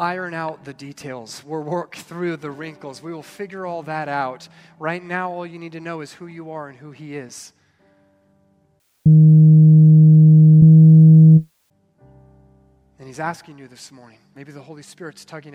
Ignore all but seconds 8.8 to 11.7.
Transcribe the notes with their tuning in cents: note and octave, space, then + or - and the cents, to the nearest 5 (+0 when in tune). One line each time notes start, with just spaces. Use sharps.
D#3 +5
D#3 +35